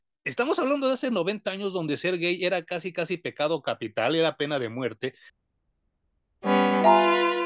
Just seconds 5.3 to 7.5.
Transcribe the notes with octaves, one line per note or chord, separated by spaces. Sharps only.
G3 B3 C#4
F4 B4 E5 G#5 A#5